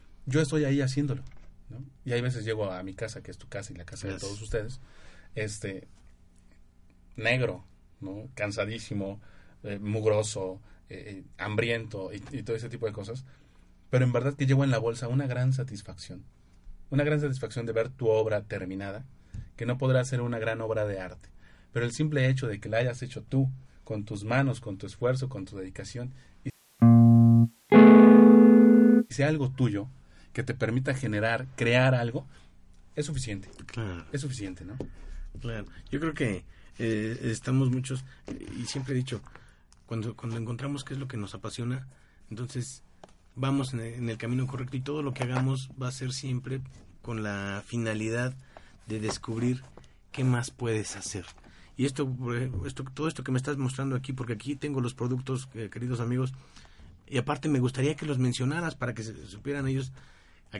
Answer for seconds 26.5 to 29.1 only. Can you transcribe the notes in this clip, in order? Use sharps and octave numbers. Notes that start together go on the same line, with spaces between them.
A#2
A3 B3 G#4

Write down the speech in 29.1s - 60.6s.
sea algo tuyo, que te permita generar, crear algo, es suficiente. Claro. Es suficiente, ¿no? Claro. Yo creo que eh, estamos muchos, y siempre he dicho, cuando, cuando encontramos qué es lo que nos apasiona, entonces vamos en el, camino correcto y todo lo que hagamos va a ser siempre con la finalidad de descubrir qué más puedes hacer. Y esto, esto todo esto que me estás mostrando aquí, porque aquí tengo los productos, eh, queridos amigos, y aparte me gustaría que los mencionaras para que se, supieran ellos a